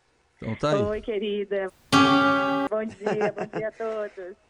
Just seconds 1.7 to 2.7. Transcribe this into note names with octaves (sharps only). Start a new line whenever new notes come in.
C#4 G4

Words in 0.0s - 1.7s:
Então tá aí. Oi, querida.